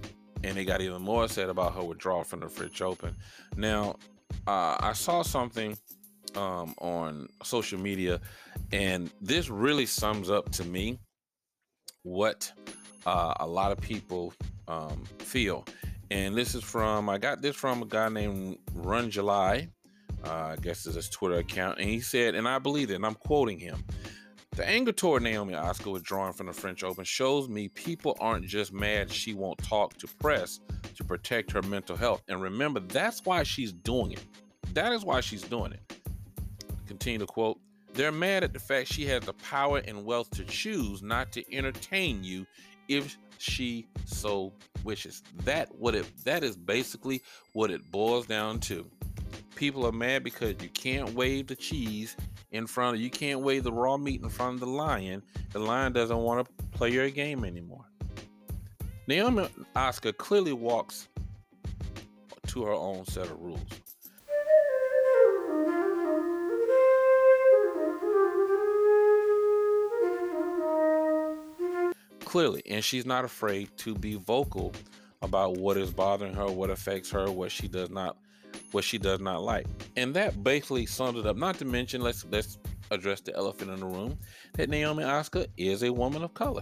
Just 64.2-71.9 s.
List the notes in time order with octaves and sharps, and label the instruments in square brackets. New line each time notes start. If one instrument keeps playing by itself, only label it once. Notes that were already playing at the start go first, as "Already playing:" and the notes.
[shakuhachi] D5
D#5
D5
C5
C5
D5
C5
A#4
G4
F4
D#4
F4
G4
F4
D#4
F4
A#4
A#4
C5
G#4
F4
D#4
F4
G#4
G4
F4
G4
G4
G#4
G#4
A#4
F4
F4
F4
D#4
F4
D#4
F4
F4